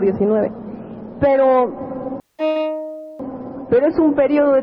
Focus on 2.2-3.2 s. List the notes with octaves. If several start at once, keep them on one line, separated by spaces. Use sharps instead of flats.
D#4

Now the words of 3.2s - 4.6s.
pero es un periodo de